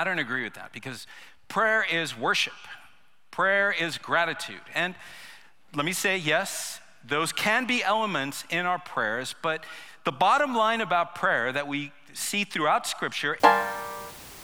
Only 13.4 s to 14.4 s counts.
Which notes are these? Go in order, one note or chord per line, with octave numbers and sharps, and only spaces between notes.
G3 A#4 F5 G#5 A5 C6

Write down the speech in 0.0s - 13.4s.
don't agree with that because prayer is worship, prayer is gratitude. And let me say, yes, those can be elements in our prayers, but the bottom line about prayer that we see throughout Scripture